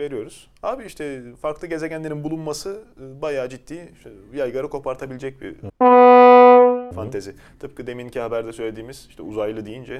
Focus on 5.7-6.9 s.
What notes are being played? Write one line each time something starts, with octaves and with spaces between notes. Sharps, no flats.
B3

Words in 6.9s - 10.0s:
fantezi. Tıpkı deminki haberde söylediğimiz işte uzaylı deyince